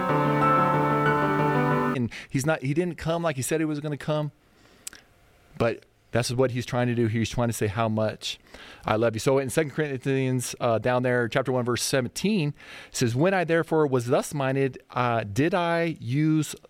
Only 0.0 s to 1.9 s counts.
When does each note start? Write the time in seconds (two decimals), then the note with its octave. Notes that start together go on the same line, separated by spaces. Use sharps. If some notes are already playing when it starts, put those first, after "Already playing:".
Already playing: F#3 C4
0.09 D3
0.25 A3
0.41 C4 E6
0.57 F#3
0.74 D3
0.90 A3
1.06 D3 F#6
1.22 G3
1.39 D3
1.55 B3
1.71 D3